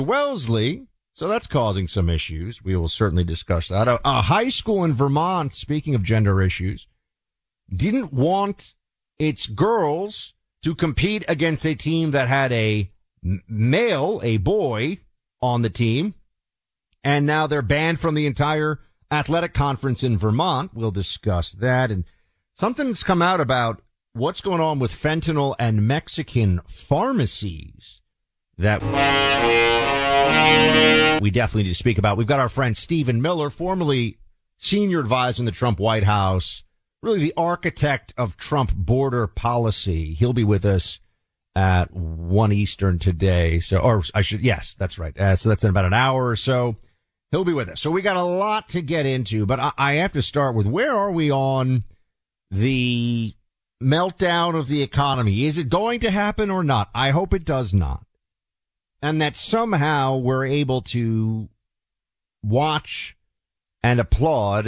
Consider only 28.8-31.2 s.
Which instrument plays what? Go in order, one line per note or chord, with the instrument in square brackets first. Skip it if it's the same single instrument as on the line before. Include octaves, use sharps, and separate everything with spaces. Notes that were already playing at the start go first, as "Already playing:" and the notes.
Already playing: [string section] G#2 D#3 C#4
[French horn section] C#3
A#2
C#3
[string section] A#2 A#3 C#4 [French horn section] D#3
[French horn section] D#3